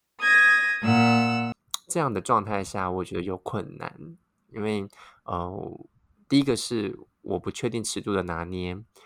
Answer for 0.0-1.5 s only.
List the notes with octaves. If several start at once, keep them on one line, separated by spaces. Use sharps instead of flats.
D#6 G#6 A#6
A#2 F#5 E6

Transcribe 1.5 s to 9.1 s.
这样的状态下，我觉得有困难，因为呃，第一个是我不确定尺度的拿捏，